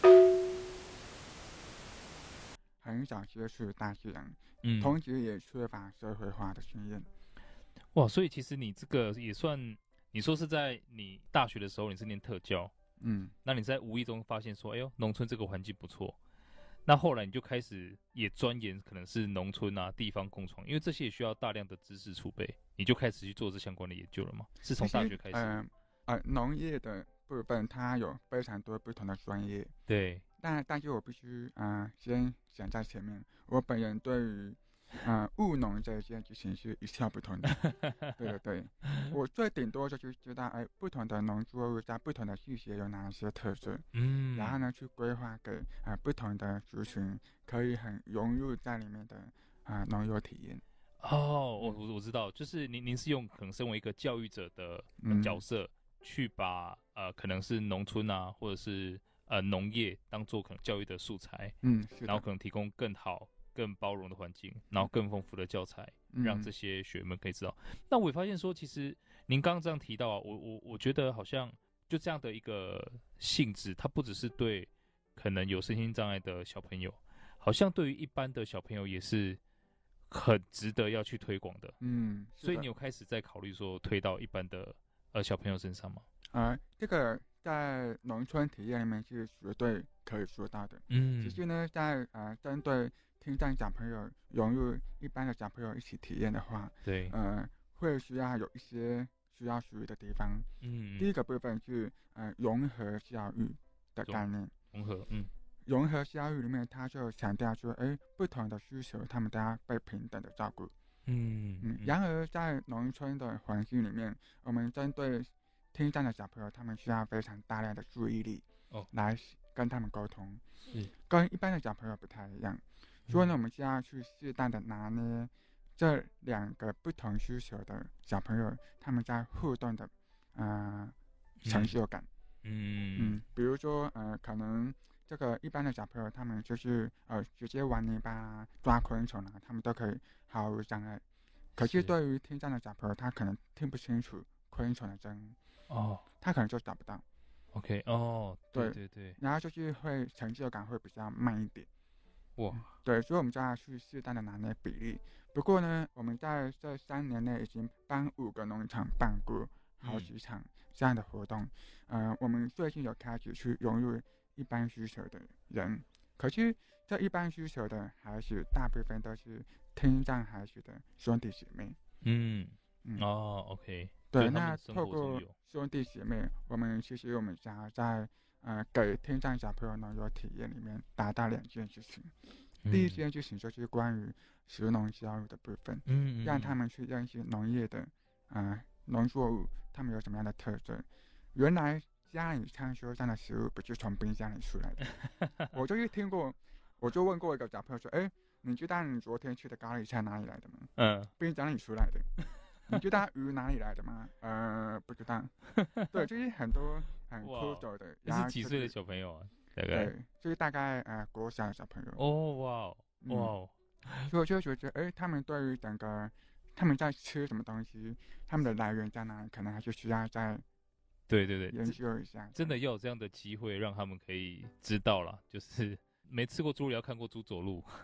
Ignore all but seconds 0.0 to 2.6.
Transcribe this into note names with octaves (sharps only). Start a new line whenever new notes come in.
F#4 E5